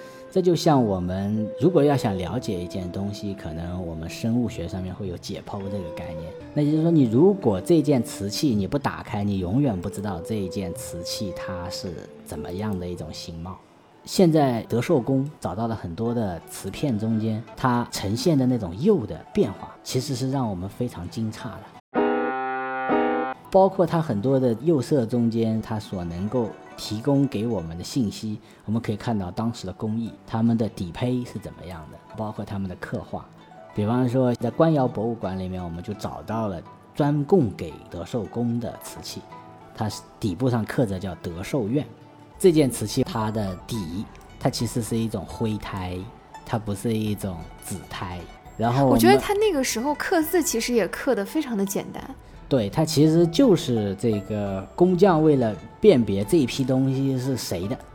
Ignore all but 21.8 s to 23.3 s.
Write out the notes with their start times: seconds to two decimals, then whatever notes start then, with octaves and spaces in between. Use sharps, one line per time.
21.95 C3 B3 D#4 G#4
22.89 B3 D#4 G#4